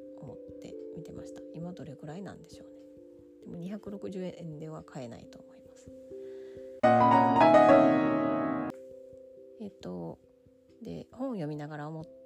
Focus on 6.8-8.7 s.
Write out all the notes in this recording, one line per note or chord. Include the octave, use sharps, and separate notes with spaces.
A#2 D#5 F#5
B5
C#4 F#5 A#5
A#5
D#3 E5 G#5
D#5 F#5
D#3 C#5 E5